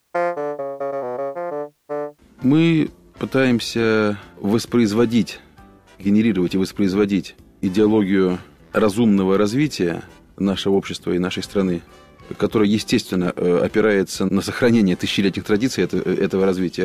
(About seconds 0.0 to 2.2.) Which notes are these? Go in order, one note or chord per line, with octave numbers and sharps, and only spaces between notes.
F3
D3
C#3
C#3
C#3
B2
C#3
F3
D3
D3